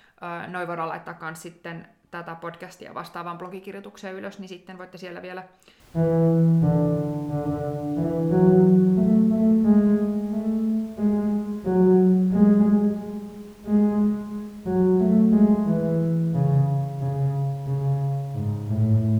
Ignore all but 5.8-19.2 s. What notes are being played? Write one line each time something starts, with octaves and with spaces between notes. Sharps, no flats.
E3
D3
D3
E3
F#3
A3
A3
G#3
A3
G#3
F#3
G#3
G#3
F#3
A3
G#3
E3
C#3
C#3
C#3
G#2
A2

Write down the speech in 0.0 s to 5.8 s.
Noin voidaan laittaa myös sitten tätä podcastia vastaavaan blogikirjoitukseen ylös, niin sitten voitte siellä vielä